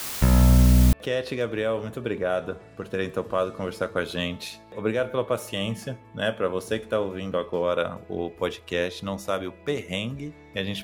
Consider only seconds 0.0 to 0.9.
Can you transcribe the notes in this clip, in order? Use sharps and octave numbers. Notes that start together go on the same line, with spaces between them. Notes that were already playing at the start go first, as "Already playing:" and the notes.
B1